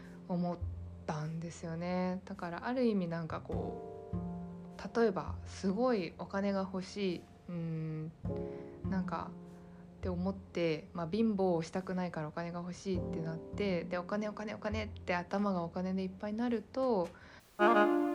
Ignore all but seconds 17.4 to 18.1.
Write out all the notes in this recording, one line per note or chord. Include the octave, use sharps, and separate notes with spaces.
G#3 D4 F4
A#3
G#3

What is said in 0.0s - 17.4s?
思ったんですよね。だからある意味なんかこう例えばすごいお金が欲しいうんなんかって思って、まあ、貧乏をしたくないからお金が欲しいってなってでお金お金お金って頭がお金でいっぱいになると